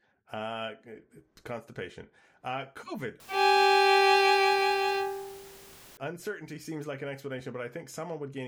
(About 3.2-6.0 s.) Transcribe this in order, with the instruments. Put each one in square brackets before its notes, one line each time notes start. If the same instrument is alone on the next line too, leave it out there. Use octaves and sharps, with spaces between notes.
[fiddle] G4 G#5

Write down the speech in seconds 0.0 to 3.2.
Uh, constipation. Uh, COVID.